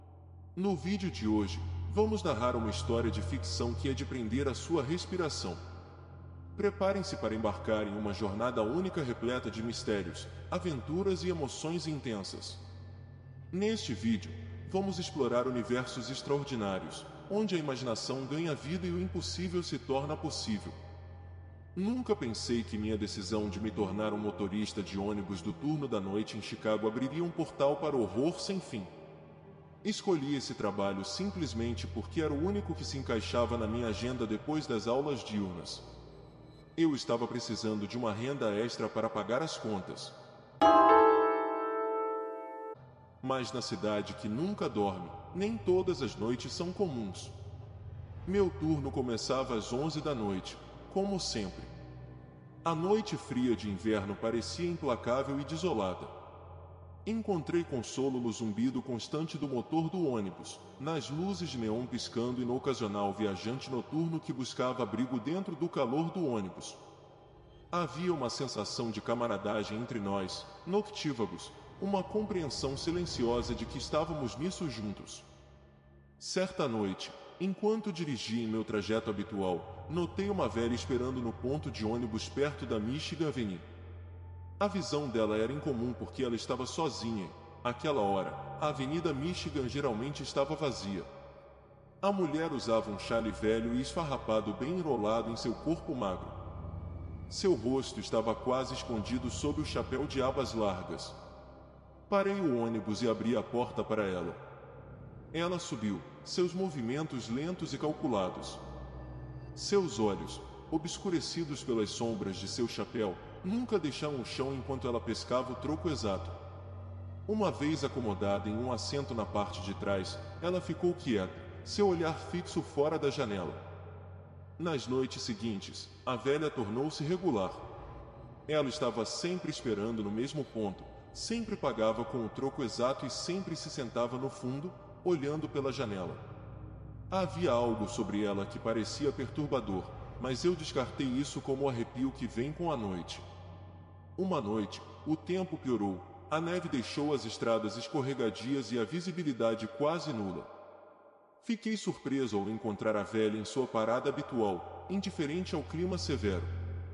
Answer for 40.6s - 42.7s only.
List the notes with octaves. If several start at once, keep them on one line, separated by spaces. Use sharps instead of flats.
D#4 E4 G4 G#4 C5 E5
A4